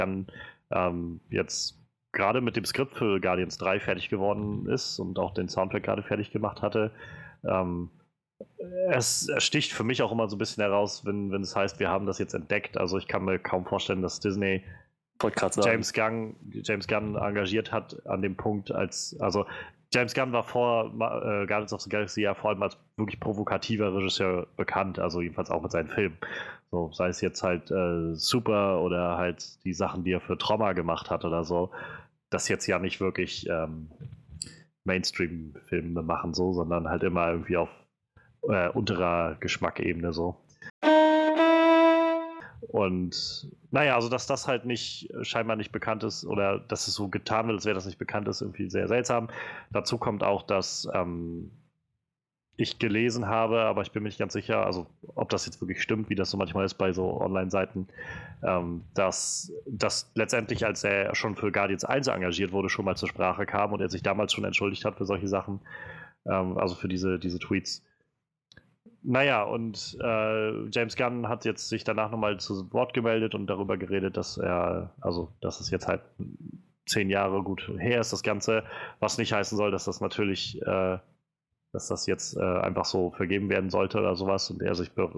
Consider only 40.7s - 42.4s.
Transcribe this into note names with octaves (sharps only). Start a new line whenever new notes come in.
D#4
E4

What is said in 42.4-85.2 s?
Und naja, also dass das halt nicht scheinbar nicht bekannt ist oder dass es so getan wird, als wäre das nicht bekannt ist, irgendwie sehr seltsam. Dazu kommt auch, dass ähm, ich gelesen habe, aber ich bin mir nicht ganz sicher, also ob das jetzt wirklich stimmt, wie das so manchmal ist bei so Online-Seiten, ähm, dass das letztendlich, als er schon für Guardians 1 engagiert wurde, schon mal zur Sprache kam und er sich damals schon entschuldigt hat für solche Sachen, ähm, also für diese, diese Tweets. Naja, und äh, James Gunn hat jetzt sich danach nochmal zu Wort gemeldet und darüber geredet, dass er, also, dass es jetzt halt zehn Jahre gut her ist, das Ganze, was nicht heißen soll, dass das natürlich, äh, dass das jetzt äh, einfach so vergeben werden sollte oder sowas und er sich be